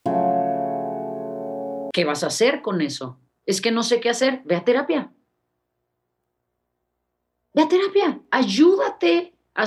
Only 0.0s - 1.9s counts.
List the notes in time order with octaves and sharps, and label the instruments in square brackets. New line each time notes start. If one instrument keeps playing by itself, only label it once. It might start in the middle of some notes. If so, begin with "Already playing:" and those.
[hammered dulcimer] C#3 F3 F#3 A3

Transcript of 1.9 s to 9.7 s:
¿qué vas a hacer con eso? Es que no sé qué hacer, ve a terapia. Ve a terapia, ayúdate a